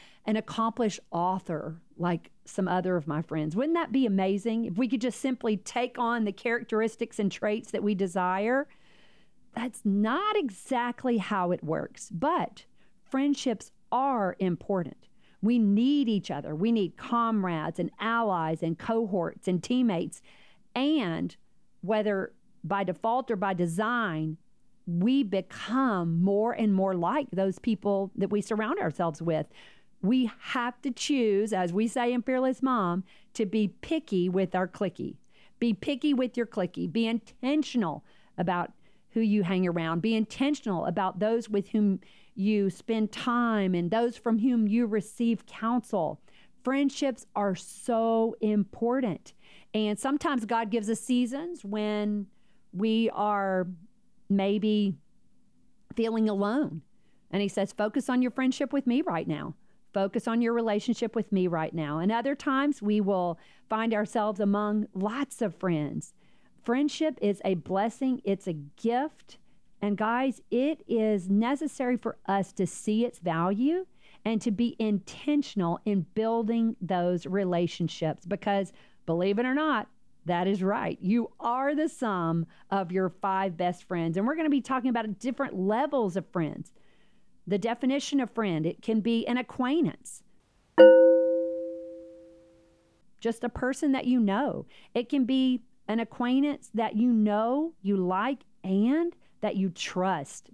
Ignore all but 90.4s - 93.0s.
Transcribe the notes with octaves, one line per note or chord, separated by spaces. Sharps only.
E4 C5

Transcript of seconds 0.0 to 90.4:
an accomplished author like some other of my friends. Wouldn't that be amazing if we could just simply take on the characteristics and traits that we desire? That's not exactly how it works. But friendships are important. We need each other. We need comrades and allies and cohorts and teammates. And whether by default or by design, we become more and more like those people that we surround ourselves with. We have to choose, as we say in Fearless Mom, to be picky with our clicky. Be picky with your clicky. Be intentional about who you hang around. Be intentional about those with whom you spend time and those from whom you receive counsel. Friendships are so important. And sometimes God gives us seasons when we are maybe feeling alone. And He says, focus on your friendship with me right now. Focus on your relationship with me right now. And other times we will find ourselves among lots of friends. Friendship is a blessing, it's a gift. And guys, it is necessary for us to see its value and to be intentional in building those relationships because believe it or not, that is right. You are the sum of your five best friends. And we're going to be talking about different levels of friends. The definition of friend, it can be an acquaintance,